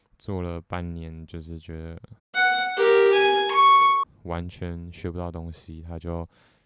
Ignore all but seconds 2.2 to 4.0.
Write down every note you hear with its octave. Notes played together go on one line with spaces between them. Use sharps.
F#5
G4 A#4
G#5
C#6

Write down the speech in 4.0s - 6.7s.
完全学不到东西，他就